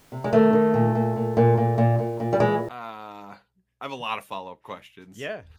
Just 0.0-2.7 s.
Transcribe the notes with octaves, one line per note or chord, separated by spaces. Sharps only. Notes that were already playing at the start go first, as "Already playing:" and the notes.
C3
G#3
D#3 A3
D#3
A#2
A#2
A#2
A#2
A#2
A#2
A#2
A#2
G3
E3 G#3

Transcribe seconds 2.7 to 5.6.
Uh, I have a lot of follow up questions. Yeah.